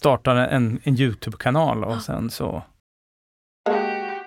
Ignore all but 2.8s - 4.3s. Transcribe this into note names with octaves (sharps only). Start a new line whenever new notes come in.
G#3 A#3 F#4 G4 A4